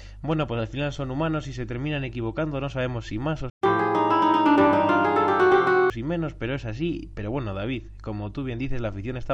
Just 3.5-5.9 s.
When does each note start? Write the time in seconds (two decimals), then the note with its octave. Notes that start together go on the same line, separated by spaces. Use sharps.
3.63 A2 F3 G4
3.79 G#4
3.95 D#4
4.10 E4
4.22 D#4
4.34 D#4
4.46 D4
4.57 G2 E3 G3 D4
4.73 D#4
4.89 F4
5.04 G#4
5.16 A4
5.28 G4
5.40 F#4
5.51 C3 F3 G4
5.67 F#4